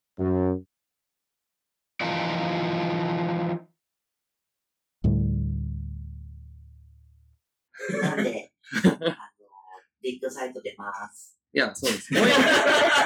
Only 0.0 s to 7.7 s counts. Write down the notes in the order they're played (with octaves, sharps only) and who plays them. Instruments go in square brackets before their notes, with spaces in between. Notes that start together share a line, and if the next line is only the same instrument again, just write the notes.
[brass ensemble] F#2
[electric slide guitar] E3 F3 D#4 F4 D5
[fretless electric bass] D2 A2 D3 G3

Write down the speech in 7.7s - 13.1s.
なんで、あのービッグサイト出ます。いや、そうです。もうれない。